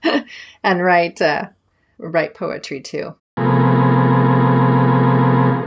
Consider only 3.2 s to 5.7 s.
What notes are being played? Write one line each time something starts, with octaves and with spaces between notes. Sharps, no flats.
C3 F3 A3 B3 G#4 A#4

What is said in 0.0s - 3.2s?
and write uh, write poetry too.